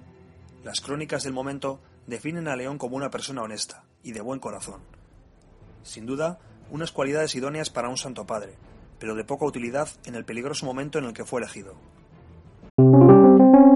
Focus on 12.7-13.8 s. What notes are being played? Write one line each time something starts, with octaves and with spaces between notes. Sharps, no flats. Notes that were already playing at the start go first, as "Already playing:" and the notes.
C3
C#4
F4
G3 G4
C4
C4
C#4